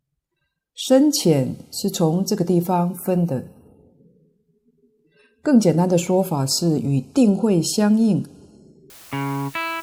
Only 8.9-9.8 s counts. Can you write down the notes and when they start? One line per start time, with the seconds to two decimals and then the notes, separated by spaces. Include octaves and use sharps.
9.13 C#3
9.55 E4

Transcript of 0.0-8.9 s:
深浅是从这个地方分的。更简单的说法是与定慧相应，